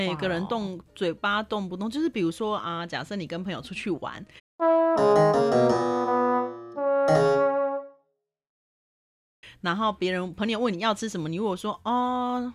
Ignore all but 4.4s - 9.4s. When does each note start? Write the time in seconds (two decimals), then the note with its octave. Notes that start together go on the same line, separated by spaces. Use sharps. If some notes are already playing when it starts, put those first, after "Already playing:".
4.61 E4
4.97 C#3 G#3
5.16 D#3
5.34 C#3 A#3
5.52 B2
5.70 A#2 B3
6.06 B3
6.78 C#4
7.08 D#3
7.15 C#3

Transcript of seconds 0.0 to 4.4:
每个人动嘴巴动不动，就是比如说啊，假设你跟朋友出去玩，